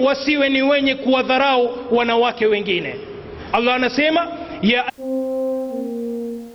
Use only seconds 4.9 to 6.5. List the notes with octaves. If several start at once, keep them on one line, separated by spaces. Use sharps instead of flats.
C4
A#3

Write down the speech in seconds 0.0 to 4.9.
وسوى نوينك وذراو ونواك وينجين الله نسيما يا